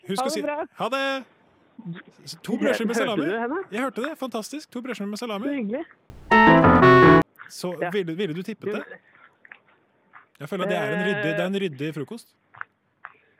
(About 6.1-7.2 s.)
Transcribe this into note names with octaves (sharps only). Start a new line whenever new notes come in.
A3 A4 A#5
E3 C4 E4
F1 B3 C4
C3 F#4
D2 E3